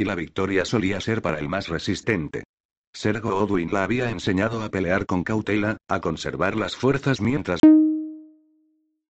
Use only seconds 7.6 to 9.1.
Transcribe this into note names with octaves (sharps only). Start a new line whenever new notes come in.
D#4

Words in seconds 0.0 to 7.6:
la victoria solía ser para el más resistente. Ser Godwin la había enseñado a pelear con cautela, a conservar las fuerzas mientras